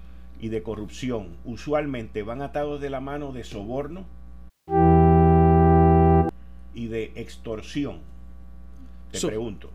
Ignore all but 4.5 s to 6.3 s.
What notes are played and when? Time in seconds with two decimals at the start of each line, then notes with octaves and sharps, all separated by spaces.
4.70 E2 E3 G4